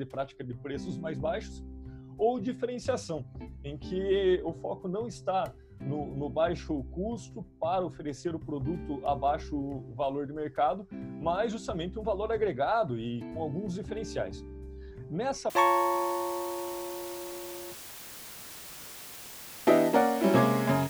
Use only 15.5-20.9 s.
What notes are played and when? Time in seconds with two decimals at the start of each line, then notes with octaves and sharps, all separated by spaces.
15.55 F4 C#5 A5 A#5 C#6
19.67 E3 B3 D4 G4 D#5 E5
19.93 A#3 C#4 A#4 D5 F#5
20.21 F#3 G3 C#4 E4
20.34 C3 G#3 A#3 C#4 D6 G#6
20.67 F#2 C#3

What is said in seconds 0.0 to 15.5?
prática de preços mais baixos, ou diferenciação, em que o foco não está no, no, baixo custo para oferecer o produto a baixo valor de mercado, mas justamente um valor agregado e com alguns diferenciais. Nessa